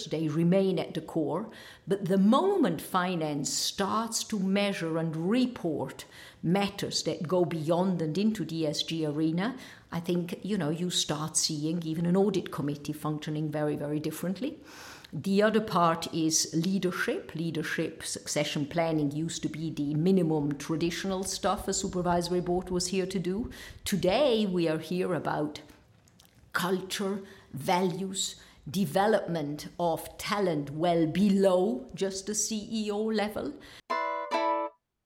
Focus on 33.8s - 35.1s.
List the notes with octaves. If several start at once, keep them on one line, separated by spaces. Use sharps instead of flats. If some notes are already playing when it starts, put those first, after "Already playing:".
E4 B4 D5 C6
E4 A4 D5 B5